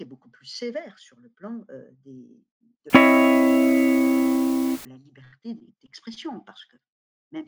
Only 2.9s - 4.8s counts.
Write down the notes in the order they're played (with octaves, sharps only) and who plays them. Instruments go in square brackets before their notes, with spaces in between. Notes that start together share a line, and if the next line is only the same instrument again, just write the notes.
[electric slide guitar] C4 E4 C#5 D#5 E5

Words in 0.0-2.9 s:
beaucoup plus sévère sur le plan de